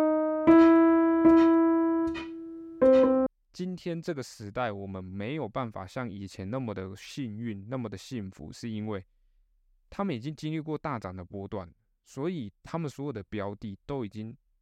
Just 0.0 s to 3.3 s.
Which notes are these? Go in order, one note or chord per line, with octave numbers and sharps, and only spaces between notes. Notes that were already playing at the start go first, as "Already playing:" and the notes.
Already playing: D#4
E4
E4
C4
C4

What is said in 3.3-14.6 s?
今天这个时代我们没有办法像以前那么的幸运，那么的幸福，是因为他们已经经历过大涨的波段，所以他们所有的标的都已经